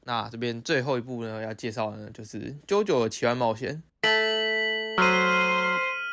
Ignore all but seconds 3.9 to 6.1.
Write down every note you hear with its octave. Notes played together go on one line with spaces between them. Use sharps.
A3 B6 F#7
F#3 C5 C6 F6 D#7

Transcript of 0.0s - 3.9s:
那这边最后一部呢，要介绍的呢就是《JoJo 的奇幻冒险》。